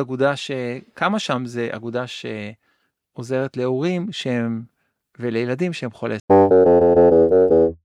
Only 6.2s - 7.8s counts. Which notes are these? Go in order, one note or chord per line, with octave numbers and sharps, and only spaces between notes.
G2
F#2
F2
F2
F2
E2
F#2
E2